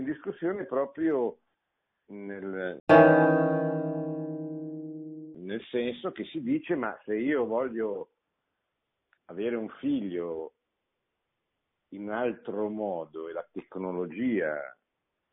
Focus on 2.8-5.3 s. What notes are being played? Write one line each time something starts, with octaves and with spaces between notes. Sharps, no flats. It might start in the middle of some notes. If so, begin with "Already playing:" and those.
D#3 E3 C#4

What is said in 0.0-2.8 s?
in discussione proprio nel,